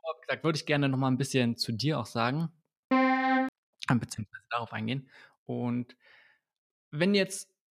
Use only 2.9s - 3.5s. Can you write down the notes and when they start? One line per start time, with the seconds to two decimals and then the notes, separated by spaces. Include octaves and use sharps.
2.91 C4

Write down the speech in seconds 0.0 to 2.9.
gesagt, würde ich gerne nochmal ein bisschen zu dir auch sagen,